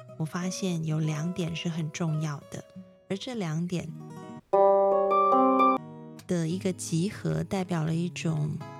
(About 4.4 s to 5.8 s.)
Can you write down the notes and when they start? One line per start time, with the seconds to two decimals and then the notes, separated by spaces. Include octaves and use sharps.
4.53 G3
4.91 C#5
5.11 D6
5.32 C4
5.59 D6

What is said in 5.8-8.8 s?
的一个集合，代表了一种